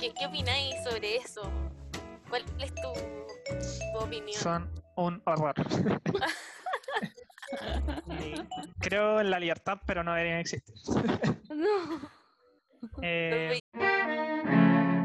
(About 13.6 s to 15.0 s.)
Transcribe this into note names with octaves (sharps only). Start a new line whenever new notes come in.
A#3 G4
D#4
C#3 F3 A3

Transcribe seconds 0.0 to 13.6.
¿Qué, qué opináis sobre eso? ¿Cuál es tu, tu opinión? son un horror. Creo en la libertad, pero no deberían existir. No. Eh,